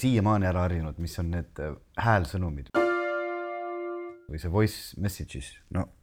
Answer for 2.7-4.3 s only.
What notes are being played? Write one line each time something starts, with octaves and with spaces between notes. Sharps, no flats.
F4 D5 F6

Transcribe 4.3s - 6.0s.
või see voice messages, no